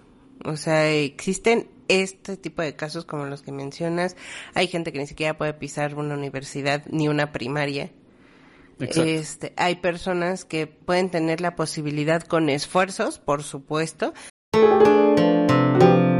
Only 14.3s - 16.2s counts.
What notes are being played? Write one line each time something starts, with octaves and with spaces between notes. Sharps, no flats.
A3 A4
G#4
G4
D4 G#4
F3
C3
F#4
F3 G4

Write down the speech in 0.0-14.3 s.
O sea, existen este tipo de casos como los que mencionas. Hay gente que ni siquiera puede pisar una universidad ni una primaria este, hay personas que pueden tener la posibilidad con esfuerzos, por supuesto,